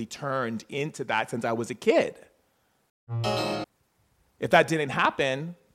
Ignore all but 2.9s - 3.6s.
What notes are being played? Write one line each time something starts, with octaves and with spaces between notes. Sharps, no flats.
A#2
F#3 G#3
D#3 F3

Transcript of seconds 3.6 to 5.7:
If that didn't happen,